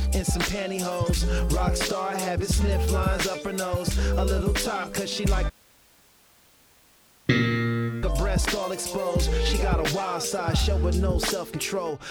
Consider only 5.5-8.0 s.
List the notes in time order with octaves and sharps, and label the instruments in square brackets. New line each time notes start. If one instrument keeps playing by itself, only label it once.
[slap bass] A#2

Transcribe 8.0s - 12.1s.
a breast all exposed. She got a wild side, show with no self control.